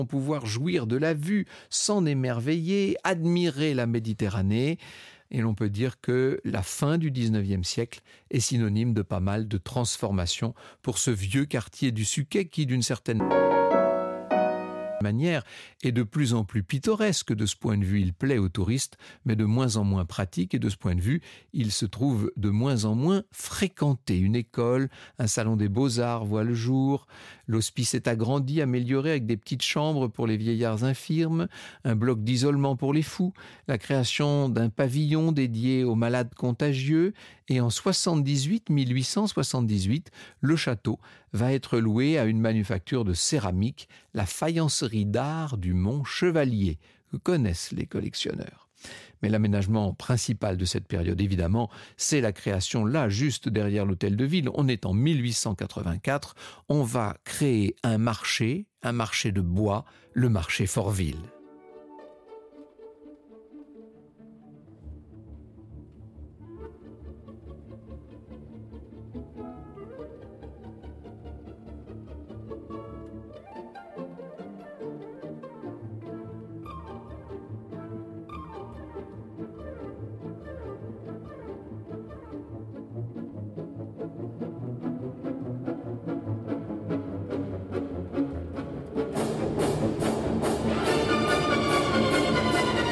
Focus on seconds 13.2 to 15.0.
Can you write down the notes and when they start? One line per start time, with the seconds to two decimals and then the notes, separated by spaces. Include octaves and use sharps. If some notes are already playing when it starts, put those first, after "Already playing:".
Already playing: D#2 C#3 F#3 B3
13.31 A#4 C#5
13.51 A#4 C#5
13.71 G#2 F#3 B3 C#5 E5
14.31 G#2 F#3 B3 D#5 F#5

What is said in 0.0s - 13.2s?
pouvoir jouir de la vue, s'en émerveiller, admirer la Méditerranée et l'on peut dire que la fin du 19e siècle est synonyme de pas mal de transformations pour ce vieux quartier du Suquet qui, d'une certaine